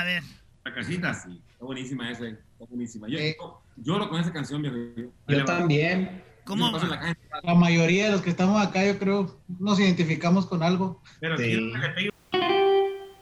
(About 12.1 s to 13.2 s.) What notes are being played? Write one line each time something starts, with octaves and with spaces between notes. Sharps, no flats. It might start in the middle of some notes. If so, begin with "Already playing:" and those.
F#4
F4
G4